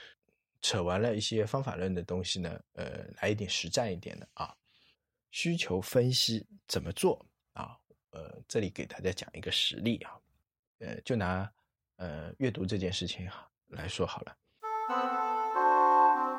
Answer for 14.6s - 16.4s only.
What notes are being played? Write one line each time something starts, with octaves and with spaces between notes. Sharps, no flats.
A4
B3 C4 F#5 E6
A4
D4 F#4 C5
C4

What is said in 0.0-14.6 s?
扯完了一些方法论的东西呢，呃，来一点实战一点的啊。需求分析怎么做啊？呃，这里给大家讲一个实例啊，呃，就拿呃阅读这件事情哈来说好了。